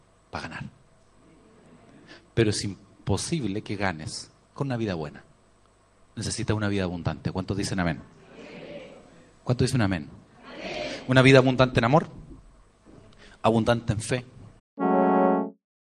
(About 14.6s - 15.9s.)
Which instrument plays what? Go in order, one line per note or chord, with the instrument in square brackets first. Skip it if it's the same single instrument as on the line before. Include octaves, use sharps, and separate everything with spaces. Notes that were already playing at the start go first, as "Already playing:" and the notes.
[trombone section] F#3 G#3 A3 C#4